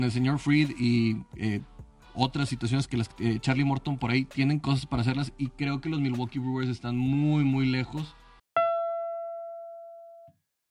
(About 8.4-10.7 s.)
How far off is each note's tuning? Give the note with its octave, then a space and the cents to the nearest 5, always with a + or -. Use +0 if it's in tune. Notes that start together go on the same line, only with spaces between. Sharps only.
E5 +35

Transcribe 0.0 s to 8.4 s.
el señor Freed y eh, otras situaciones que las, eh, Charlie Morton por ahí tienen cosas para hacerlas y creo que los Milwaukee Brewers están muy, muy lejos